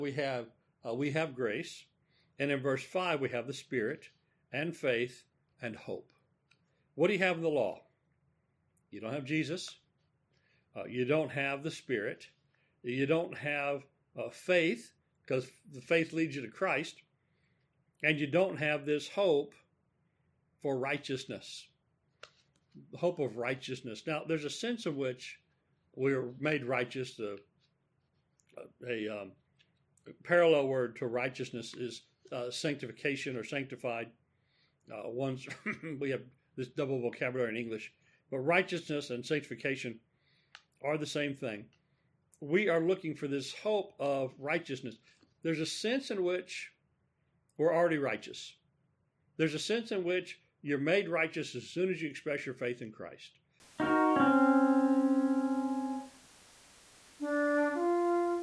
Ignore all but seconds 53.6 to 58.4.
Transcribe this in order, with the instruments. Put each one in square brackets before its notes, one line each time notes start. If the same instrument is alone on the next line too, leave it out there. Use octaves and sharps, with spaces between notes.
[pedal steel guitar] D#4 F#4 A#4
C4 C#4
[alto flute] D4
F4